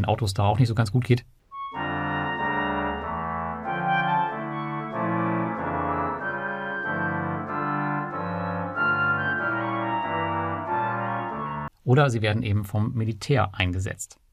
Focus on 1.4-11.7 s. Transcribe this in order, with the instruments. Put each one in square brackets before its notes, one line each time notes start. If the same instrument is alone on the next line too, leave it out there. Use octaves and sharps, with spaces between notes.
[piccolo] C#6
[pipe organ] F2 D3 G3 D4 F4 [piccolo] A#5
[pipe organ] D2 C#3 G3 D4
E2 E3 A3
[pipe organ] D3 F3 C#4 F4 [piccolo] G5
[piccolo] G5
A5
[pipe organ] D3 A3 E4
[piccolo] C#6
C#6
[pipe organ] A#2 F3 A3 C#4 E4 [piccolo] D6
[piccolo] D6
D6
[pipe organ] F2 C#3 E3 A#3 D4 [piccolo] C#6
[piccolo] D6
C#6
E6
[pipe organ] C#3 G3 C#4 F4 [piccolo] G6
[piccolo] G6
[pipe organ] G2 D3 F3 A3 E4
[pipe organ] D3 G3 D4 F4 [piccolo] E6
[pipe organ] G2 F3 C#4 [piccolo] E6
[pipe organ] G2 D3 A3 C#4 F4 [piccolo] F6
[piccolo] F6
G6
[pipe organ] A#2 G3 C#4 E4 [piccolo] F6
[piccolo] A#5
C#6
A#5
[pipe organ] G2 E3 A#3 E4
[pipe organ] A#2 G3 C#4 F4 [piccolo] A5
[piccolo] A#5
C#6
A#5
[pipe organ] D2 D3 A3 [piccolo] D6
[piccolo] C#6
A#5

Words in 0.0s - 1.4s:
Autos da auch nicht so ganz gut geht.